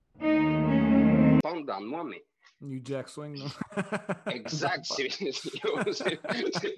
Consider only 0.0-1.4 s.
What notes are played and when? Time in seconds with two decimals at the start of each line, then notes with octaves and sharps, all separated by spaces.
0.20 D#2 D#3 F#3 A3 D#4
0.66 C#4
1.10 C4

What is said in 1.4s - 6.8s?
pas dans de moi, mais New Jack Swing, non? Exact, c'est